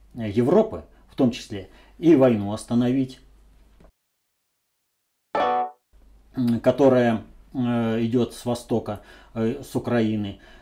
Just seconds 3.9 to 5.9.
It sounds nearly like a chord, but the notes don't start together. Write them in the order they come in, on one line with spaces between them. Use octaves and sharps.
A4 D5 F#4 B3